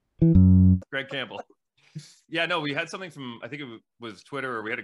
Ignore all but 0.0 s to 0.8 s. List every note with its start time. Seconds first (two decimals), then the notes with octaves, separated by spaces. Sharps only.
0.22 E3
0.35 F#2